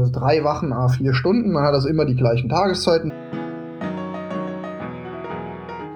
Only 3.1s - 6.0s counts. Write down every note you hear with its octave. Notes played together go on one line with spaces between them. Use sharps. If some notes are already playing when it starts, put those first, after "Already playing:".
Already playing: C#3 E3 B3 E5
C#3 E3 B3
F#2 D#3 F#3 D#5
C#5
D#5
F#2 D#3 F#3 C#5
C#5
D#5
E2 B2 F#3
F#4
E4
A#4
E2 B2 F#3 G#4
A#4
D#3 G#4